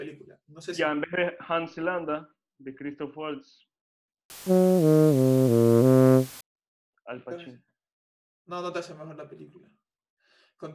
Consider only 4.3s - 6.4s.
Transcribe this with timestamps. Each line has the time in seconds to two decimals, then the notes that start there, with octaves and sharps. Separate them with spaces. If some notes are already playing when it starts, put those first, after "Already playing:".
4.48 F#3
4.82 D#3
5.15 C3
5.49 A#2
5.82 C3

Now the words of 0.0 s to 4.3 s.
película. No sé si. Ya, en vez de Hans Landa, de Christoph Waltz,